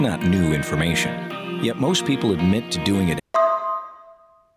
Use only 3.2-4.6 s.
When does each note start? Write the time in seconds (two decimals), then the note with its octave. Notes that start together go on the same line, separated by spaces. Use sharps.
3.34 E5 C6 D#6